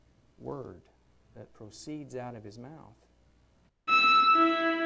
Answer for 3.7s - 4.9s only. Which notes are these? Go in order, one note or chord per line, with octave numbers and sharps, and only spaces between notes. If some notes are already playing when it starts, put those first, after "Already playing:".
E6
E4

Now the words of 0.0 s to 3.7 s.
word that proceeds out of his mouth